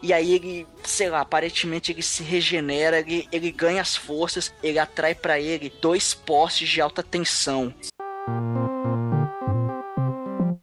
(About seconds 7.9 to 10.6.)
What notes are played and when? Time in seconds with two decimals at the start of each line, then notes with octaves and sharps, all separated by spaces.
8.00 G4
8.27 A#2
8.55 C4
8.84 A#2
9.12 D3 G4
9.41 C4
9.47 G2
9.55 A#2
9.69 G4
9.97 C3 C4
10.26 G3
10.40 F3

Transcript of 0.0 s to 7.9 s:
E aí ele, sei lá, aparentemente ele se regenera, ele, ele ganha as forças, ele atrai pra ele dois postes de alta tensão.